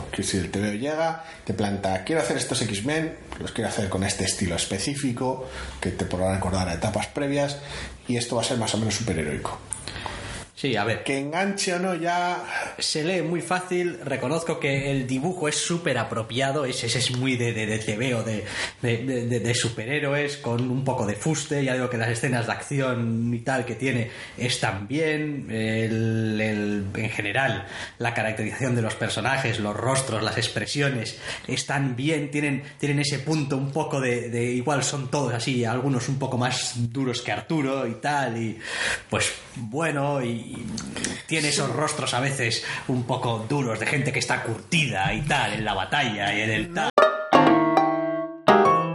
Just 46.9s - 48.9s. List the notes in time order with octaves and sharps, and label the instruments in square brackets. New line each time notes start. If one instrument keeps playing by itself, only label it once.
[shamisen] D5 D#5 [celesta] D#6 F6 A6
[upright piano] D#3 C4 [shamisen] F4 C#5 [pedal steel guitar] F#5 A5
[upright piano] D#3 [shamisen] A#3 [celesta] E4 [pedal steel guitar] E5 C#6
[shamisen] G5
[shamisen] D#3 F#3 A#3 [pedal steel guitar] G#3 [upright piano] G4 [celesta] D#6 E6
[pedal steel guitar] E3 [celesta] C5 [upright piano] C#6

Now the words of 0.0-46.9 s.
Que si el TVO llega, te planta, quiero hacer estos X-Men, los quiero hacer con este estilo específico, que te podrá recordar a etapas previas, y esto va a ser más o menos superheroico. Sí, a ver. Que enganche o no ya. Se lee muy fácil. Reconozco que el dibujo es súper apropiado. Ese, es muy de, de, de de, de, superhéroes, con un poco de fuste. Ya digo que las escenas de acción y tal que tiene están bien. en general, la caracterización de los personajes, los rostros, las expresiones están bien. Tienen, tienen ese punto un poco de, Igual son todos así, algunos un poco más duros que Arturo y tal. Y pues bueno, y tiene esos rostros a veces un poco duros de gente que está curtida y tal en la batalla y en el tal.